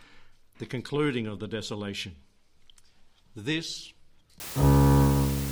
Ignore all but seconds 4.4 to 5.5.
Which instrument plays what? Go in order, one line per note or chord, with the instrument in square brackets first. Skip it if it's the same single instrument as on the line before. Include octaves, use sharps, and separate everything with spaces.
[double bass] C#2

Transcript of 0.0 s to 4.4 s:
the concluding of the desolation. This